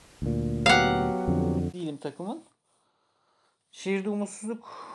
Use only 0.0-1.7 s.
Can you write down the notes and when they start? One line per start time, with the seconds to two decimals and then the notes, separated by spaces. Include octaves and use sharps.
0.22 D2 A#2
0.66 F#3 B3 G4 F5 F#5
1.28 F2 D3